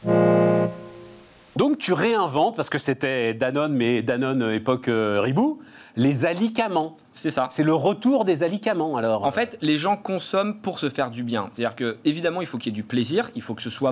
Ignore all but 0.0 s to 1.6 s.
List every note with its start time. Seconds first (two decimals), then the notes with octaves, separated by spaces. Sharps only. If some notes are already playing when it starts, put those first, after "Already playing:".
0.04 A#2 F3 G#3